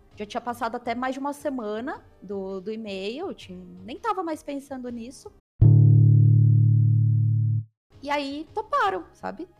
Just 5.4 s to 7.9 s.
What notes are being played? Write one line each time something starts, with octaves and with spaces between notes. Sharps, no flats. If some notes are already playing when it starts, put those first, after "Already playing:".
A2 D3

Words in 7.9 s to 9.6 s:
E aí toparam, sabe?